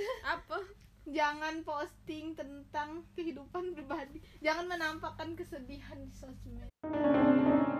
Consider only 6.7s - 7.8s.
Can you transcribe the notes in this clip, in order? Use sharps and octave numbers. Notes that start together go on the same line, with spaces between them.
D#4
D4
C#4
C4 D4
D4
C#4 D#4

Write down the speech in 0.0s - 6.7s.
apa? Jangan posting tentang kehidupan pribadi. Jangan menampakkan kesedihan di sosmed.